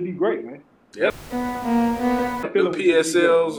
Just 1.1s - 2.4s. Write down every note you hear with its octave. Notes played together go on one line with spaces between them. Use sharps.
B3
A#3
B3